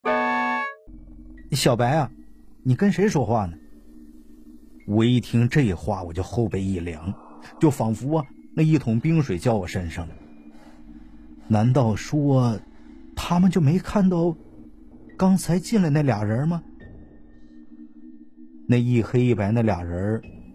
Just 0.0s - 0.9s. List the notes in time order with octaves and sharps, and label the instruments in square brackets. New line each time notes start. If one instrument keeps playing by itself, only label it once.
[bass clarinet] B3 [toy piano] A4 C5 D#5 [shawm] C#5 [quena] A5